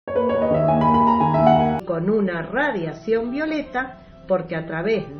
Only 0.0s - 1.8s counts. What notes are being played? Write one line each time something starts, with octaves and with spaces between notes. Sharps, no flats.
C#5
A#3 B4
D#2 C#5
D#5
D#3 E5
D#2 G#5
A#3 B5
B5
D#2 A#5
D#3 G#5
D#2 E5
F#5
A#3 G#5